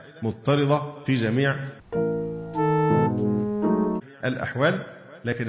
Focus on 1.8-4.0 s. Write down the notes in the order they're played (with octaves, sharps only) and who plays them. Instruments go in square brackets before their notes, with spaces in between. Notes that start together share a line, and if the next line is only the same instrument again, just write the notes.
[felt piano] A1 A#4
[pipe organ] D#3 A4
[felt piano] G#2 B2
[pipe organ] G#3
[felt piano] F#3 A3 D#4